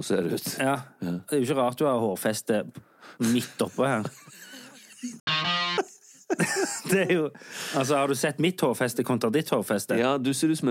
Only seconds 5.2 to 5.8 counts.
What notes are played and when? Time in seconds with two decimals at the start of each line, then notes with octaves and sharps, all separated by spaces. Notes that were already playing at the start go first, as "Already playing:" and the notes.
5.28 D#3
5.45 F3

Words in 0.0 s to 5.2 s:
ser ut. Ja. Det er jo ikke rart du har hårfeste midt oppå her.